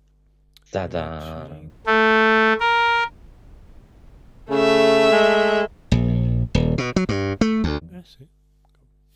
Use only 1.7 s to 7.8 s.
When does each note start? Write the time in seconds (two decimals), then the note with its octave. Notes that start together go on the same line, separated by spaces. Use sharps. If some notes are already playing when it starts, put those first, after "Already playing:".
1.86 A3
2.60 A#4
4.51 C#3 A3 E5
5.11 G#3
5.92 A#1
6.55 D#1
6.78 B2
6.96 F#3
7.09 G2
7.41 A3
7.64 D2